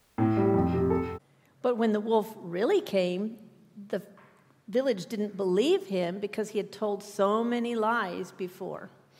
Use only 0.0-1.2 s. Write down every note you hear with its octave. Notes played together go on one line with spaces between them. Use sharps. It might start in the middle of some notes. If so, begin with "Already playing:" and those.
A2
G3
F2
C3
A4